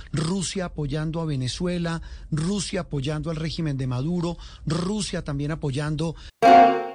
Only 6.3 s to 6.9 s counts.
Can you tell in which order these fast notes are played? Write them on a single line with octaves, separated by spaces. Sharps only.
A#3 C4 F#4